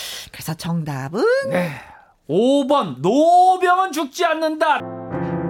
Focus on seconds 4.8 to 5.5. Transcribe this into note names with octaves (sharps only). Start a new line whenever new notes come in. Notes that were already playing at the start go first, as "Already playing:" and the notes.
Already playing: A2 F3 A3 C4
F2 C#3 E3 F3